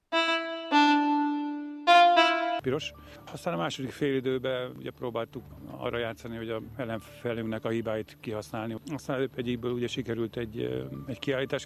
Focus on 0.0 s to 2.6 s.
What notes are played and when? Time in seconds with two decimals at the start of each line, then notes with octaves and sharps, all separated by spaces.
0.13 E4
0.72 D4
1.88 F4
2.17 E4